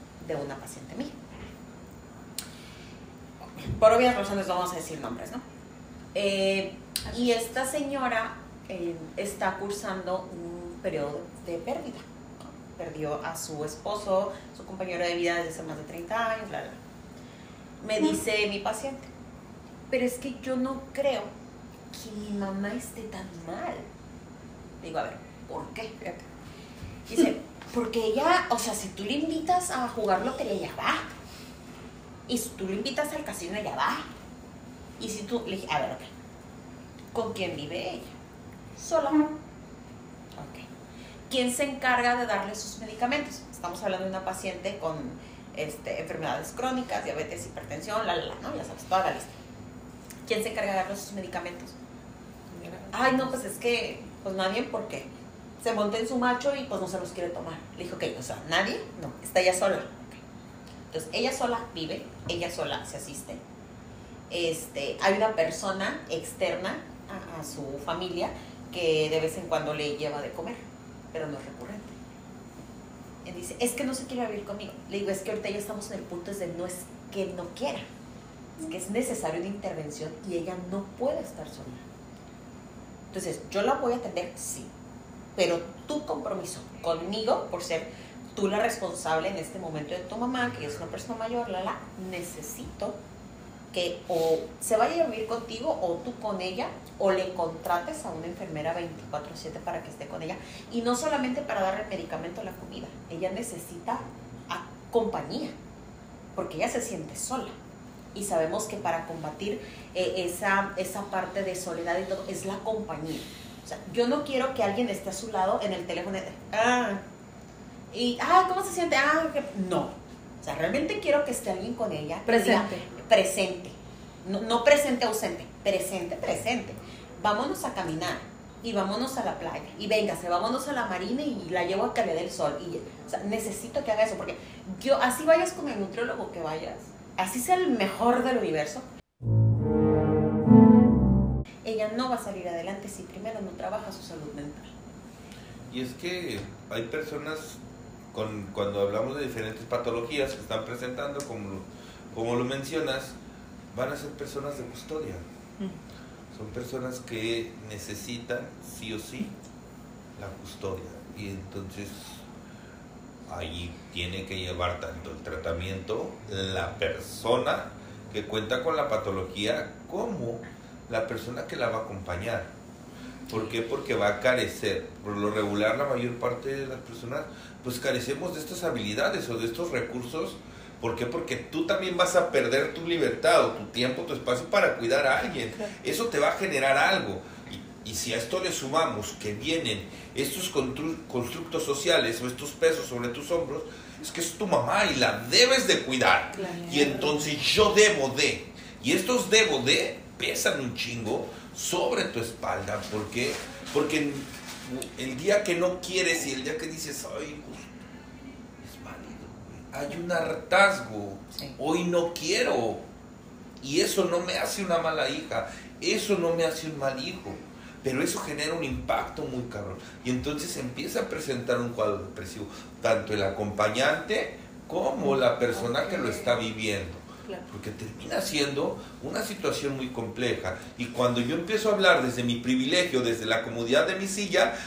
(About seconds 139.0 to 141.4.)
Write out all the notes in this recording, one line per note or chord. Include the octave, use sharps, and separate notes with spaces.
A1
D2 G#2 D#3 A3
G1 F2 A#2 D3 A3 B3
C2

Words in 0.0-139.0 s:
de una paciente mía. Por obvias razones no vamos a decir nombres, ¿no? Eh, y esta señora eh, está cursando un periodo de pérdida. Perdió a su esposo, su compañero de vida desde hace más de 30 años, bla, bla. Me dice mi paciente, pero es que yo no creo que mi mamá esté tan mal. Digo, a ver, ¿por qué? Dice, porque ella, o sea, si tú le invitas a jugar lotería, ella va. Y si tú le invitas al casino, ella va. Y si tú, le dije, a ver, ok, ¿con quién vive ella? Sola. Ok. ¿Quién se encarga de darle sus medicamentos? Estamos hablando de una paciente con este, enfermedades crónicas, diabetes, hipertensión, la, la, la, ¿no? Ya sabes, toda la lista. ¿Quién se encarga de darle sus medicamentos? Ay, no, pues es que, pues nadie, ¿por qué? Se monta en su macho y pues no se los quiere tomar. Le dijo, ok, o sea, nadie, no, está ella sola. Entonces, ella sola vive, ella sola se asiste. Este, hay una persona externa a, a su familia que de vez en cuando le lleva de comer, pero no es recurrente. Él dice, es que no se quiere vivir conmigo. Le digo, es que ahorita ya estamos en el punto de no es que no quiera, que es necesaria una intervención y ella no puede estar sola. Entonces, yo la voy a atender, sí, pero tu compromiso conmigo, por ser tú la responsable en este momento de tu mamá, que es una persona mayor, la, la, necesito que o se vaya a vivir contigo o tú con ella o le contrates a una enfermera 24/7 para que esté con ella y no solamente para darle el medicamento la comida, ella necesita a compañía porque ella se siente sola y sabemos que para combatir eh, esa, esa parte de soledad y todo es la compañía. O sea, yo no quiero que alguien esté a su lado en el teléfono. Ah, y, ah, ¿cómo se siente? Ah, que-". no. O sea, realmente quiero que esté alguien con ella. Presente. diga, presente. No, no presente ausente, presente, presente. Vámonos a caminar y vámonos a la playa. Y véngase, vámonos a la marina y la llevo a que le dé el sol. Y, o sea, necesito que haga eso porque yo, así vayas con el nutriólogo que vayas, así sea el mejor del universo,